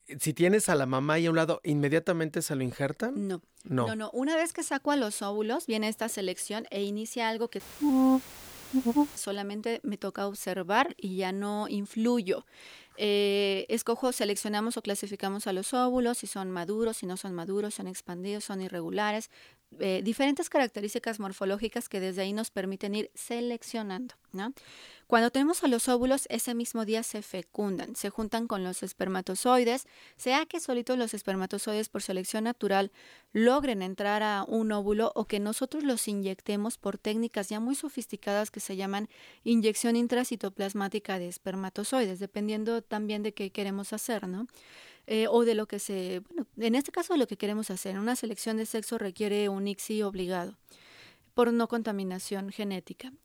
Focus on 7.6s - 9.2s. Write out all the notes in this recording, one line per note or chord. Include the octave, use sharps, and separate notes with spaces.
D4
C4
C4
A#3
D4